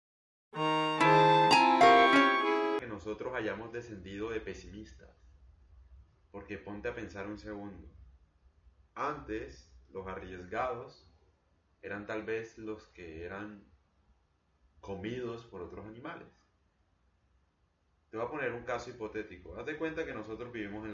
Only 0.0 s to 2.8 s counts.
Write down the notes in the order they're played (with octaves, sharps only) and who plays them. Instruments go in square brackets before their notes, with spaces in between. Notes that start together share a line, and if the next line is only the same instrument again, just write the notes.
[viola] D#3 A#5
[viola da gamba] D#3 G#4 C5 [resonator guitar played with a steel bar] E4 [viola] A5
[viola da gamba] C4 E4 F4 [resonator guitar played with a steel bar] G#5 A#5
[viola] G4 C#6 [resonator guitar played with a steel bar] A#4 F5
[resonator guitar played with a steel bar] C#4 C#5
[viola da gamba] E4 [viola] G#4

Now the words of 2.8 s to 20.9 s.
que nosotros hayamos descendido de pesimistas. Porque ponte a pensar un segundo. Antes, los arriesgados eran tal vez los que eran comidos por otros animales. Te voy a poner un caso hipotético. Haz de cuenta que nosotros vivimos en